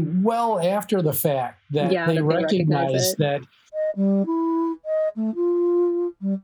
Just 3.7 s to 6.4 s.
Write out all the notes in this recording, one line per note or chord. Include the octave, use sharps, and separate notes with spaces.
D#5
G3
E4
D#5
A3
F4
G3